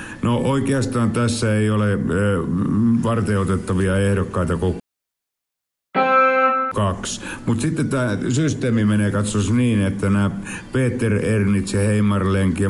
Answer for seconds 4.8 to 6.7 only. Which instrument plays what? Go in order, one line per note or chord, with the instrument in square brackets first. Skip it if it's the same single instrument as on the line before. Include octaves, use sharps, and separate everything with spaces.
[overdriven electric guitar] C4 [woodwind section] E6